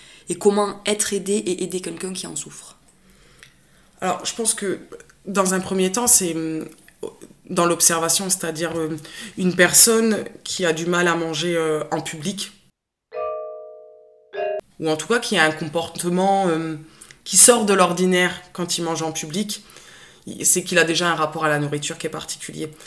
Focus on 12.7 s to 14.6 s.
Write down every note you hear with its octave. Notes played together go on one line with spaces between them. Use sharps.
A4 B4 D#5 F5 D6
G4 G#4 D5 D#5 F5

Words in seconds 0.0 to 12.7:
comment être aidé et aider quelqu'un qui en souffre? Alors, je pense que dans un premier temps, c'est hum, dans l'observation, c'est-à-dire euh, une personne qui a du mal à manger euh, en public,